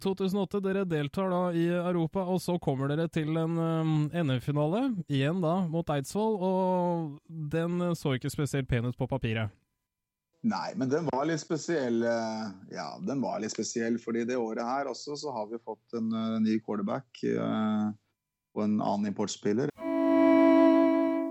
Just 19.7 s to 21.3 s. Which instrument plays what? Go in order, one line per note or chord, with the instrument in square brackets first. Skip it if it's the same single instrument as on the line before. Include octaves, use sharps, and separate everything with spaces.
[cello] C#4 E4